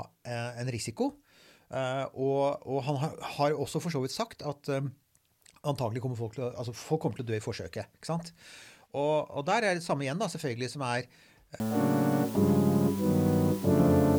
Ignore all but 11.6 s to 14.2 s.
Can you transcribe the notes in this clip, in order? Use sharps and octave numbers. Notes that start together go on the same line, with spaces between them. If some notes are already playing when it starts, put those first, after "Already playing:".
Already playing: A2
C#3 F#3 A#3 D4 F#4
G2 C#3 F3 G#3
G2 D#3 F#3 B3
F#2 C#3 F3 A3 D4
F2